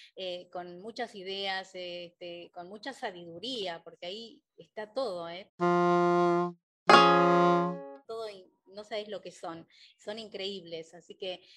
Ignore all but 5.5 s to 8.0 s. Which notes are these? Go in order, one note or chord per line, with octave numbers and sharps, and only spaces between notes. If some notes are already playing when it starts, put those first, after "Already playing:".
F3
F3 C#4 G#4